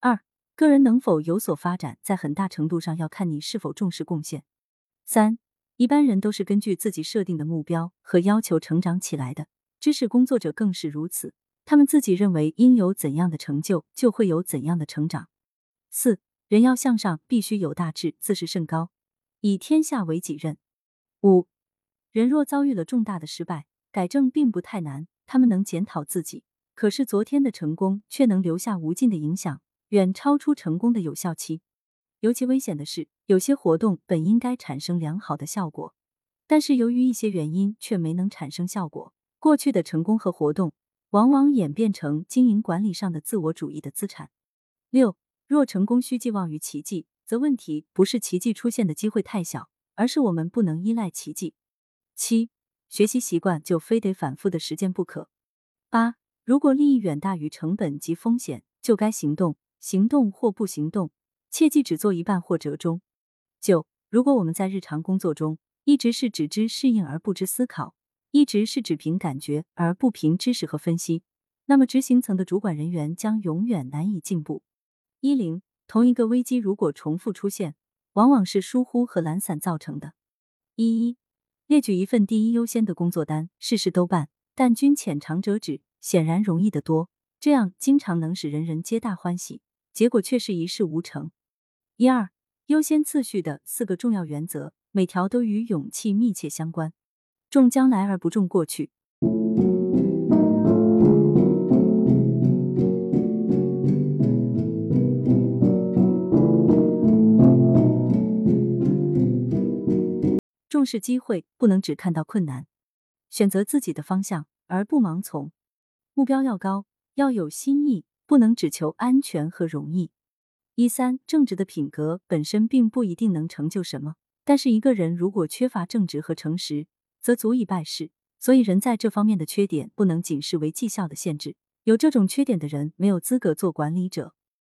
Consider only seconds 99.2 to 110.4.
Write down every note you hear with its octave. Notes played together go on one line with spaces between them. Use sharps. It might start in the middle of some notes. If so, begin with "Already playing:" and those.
F3 A3 C#4 E4
F#3 A#3 C#4 F#4
E3 G3 C4
A2 F#3 A#3 D#4
F3 A3 C#4 F4
D3 F3 G#3
D#3 F#3 B3 E4
F#3 A3 C4
C3 E3 G#3
C#3 F#3 B3
F#3 A#3 C#4 F#4
F3 A3 D4 F#4
C#3 F#3 A#3 C#4 F#4
D3 G3 B3
B2 G#3 C#4 E4
A2 E3 A3
C3 D#3 G3 B3
B2 G3 C4 E4
F#3 A#3 D4
F#3 B3 E4
C#3 E3 A3 D4 F4
F#3 A#3 D#4
A2 E3 A3
C3 F3 A3 C4
B2 F#3 B3 D#4
F#3 A3 C#4
C3 F3 G#3
D3 G3 C4 F4
B2 G3 C4
D#3 G3 B3 E4
F#3 A#3 D#4 F#4
D#3 G3 C4 D#4 F#4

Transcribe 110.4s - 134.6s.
重视机会不能只看到困难，选择自己的方向而不盲从，目标要高。要有新意，不能只求安全和容易。一三正直的品格本身并不一定能成就什么，但是一个人如果缺乏正直和诚实，则足以败事。所以人在这方面的缺点不能仅视为绩效的限制，有这种缺点的人没有资格做管理者。